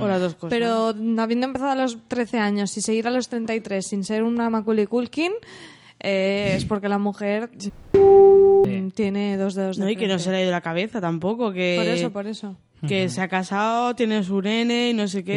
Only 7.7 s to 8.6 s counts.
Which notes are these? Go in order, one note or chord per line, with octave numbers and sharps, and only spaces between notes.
G4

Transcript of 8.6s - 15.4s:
mm, tiene dos dedos de No, y que no frente. se le ha ido la cabeza tampoco. Que, Por eso, por eso. Que se ha casado, tiene su nene y no sé qué.